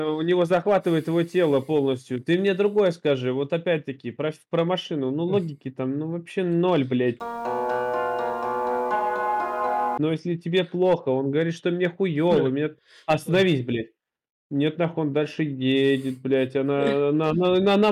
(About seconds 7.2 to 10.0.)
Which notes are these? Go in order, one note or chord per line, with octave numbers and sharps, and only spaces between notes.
A#3
B2
B2
F4
A#3
B2
B3
G#3
G#3
F4
B3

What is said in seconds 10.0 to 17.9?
Но если тебе плохо, он говорит, что мне хуёво, мне... Остановись, блядь. Нет, нахуй он дальше едет, блядь. Она, она, она, она